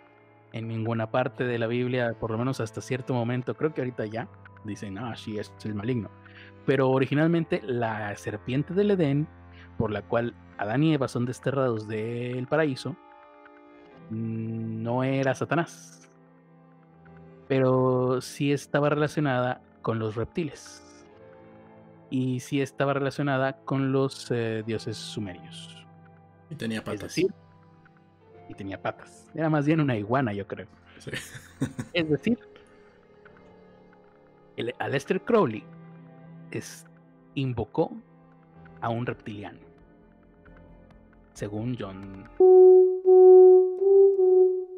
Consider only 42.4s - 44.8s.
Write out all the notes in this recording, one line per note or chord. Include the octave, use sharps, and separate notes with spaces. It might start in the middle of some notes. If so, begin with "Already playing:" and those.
Already playing: F#4
F#4
G4
F#4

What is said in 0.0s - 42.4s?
En ninguna parte de la Biblia, por lo menos hasta cierto momento, creo que ahorita ya, dicen, ah, sí, es el maligno. Pero originalmente la serpiente del Edén, por la cual Adán y Eva son desterrados del paraíso, mm, no era Satanás. Pero sí estaba relacionada con los reptiles. Y sí estaba relacionada con los eh, dioses sumerios. Y tenía patas. y tenía patas. Era más bien una iguana, yo creo. es decir, el Aleister Crowley es, invocó a un reptiliano. Según John